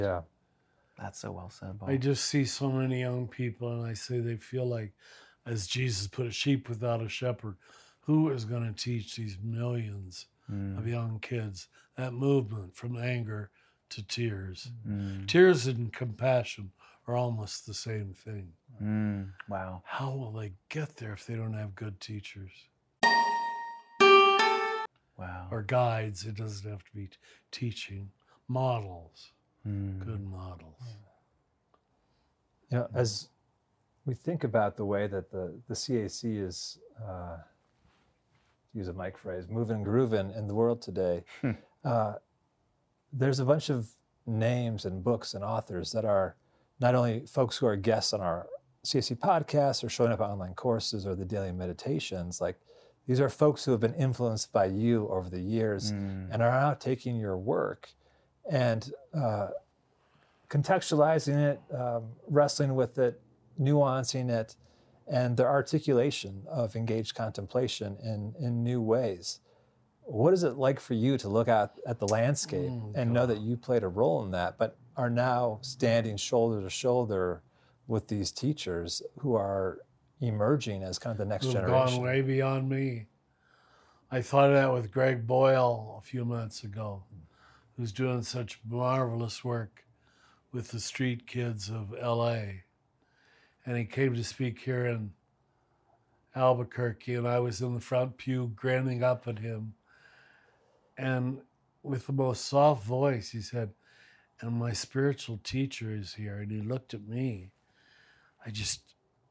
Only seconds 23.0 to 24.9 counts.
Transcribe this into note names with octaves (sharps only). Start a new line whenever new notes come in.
A#5
G4
A4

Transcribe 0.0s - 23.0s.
Yeah. That's so well said, Paul. I just see so many young people, and I say they feel like, as Jesus put a sheep without a shepherd. Who is going to teach these millions of young kids that movement from anger to tears? Tears and compassion are almost the same thing. Mm, wow. How will they get there if they don't have good teachers